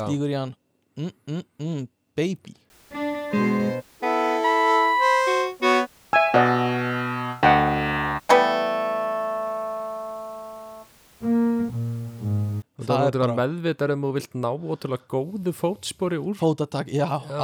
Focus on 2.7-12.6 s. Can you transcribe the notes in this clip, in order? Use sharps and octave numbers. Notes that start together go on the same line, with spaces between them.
D4
B2 G#3 C5
B3 E4 A4
B5
C5
F#4
B3 F#4 C#5
E5 G#5 E6
B2 D5 D#5 F#5
D2 D#5 F#5 G5
E3 G3 A3 B3
A#3
A#2
G#2